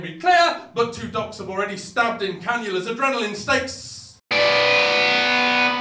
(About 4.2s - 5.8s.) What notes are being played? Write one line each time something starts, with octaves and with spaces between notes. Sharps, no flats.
B3 D5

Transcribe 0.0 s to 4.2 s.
me. Clear! But two docs have already stabbed in cannulas. Adrenaline stakes